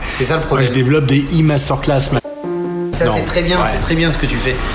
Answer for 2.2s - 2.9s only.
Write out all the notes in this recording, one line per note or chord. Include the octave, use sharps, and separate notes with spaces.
D4
F3
F3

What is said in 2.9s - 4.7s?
Ça, c'est très bien, ouais. c'est très bien ce que tu fais.